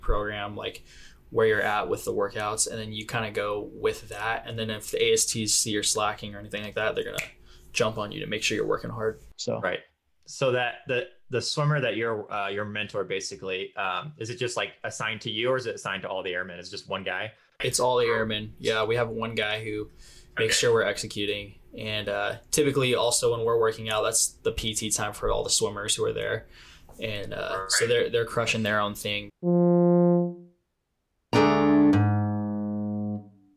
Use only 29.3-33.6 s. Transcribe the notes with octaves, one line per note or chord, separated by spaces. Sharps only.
F3
D2 G#3 A3 D4 A4 A#5
G#2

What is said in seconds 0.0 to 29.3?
program, like where you're at with the workouts, and then you kind of go with that. And then if the ASTs see you're slacking or anything like that, they're gonna jump on you to make sure you're working hard. So Right. So that the the swimmer that your uh, your mentor basically um, is it just like assigned to you or is it assigned to all the airmen? Is it just one guy? It's all the airmen. Yeah, we have one guy who makes sure we're executing. And uh, typically, also when we're working out, that's the PT time for all the swimmers who are there, and uh, so they're they're crushing their own thing.